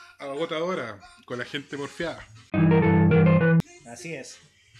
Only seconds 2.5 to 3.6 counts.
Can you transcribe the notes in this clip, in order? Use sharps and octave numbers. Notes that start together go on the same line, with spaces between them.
G2 E3 D#4
A#4
G2 E3 A4
G2 E3 A#4
C5
E3 B4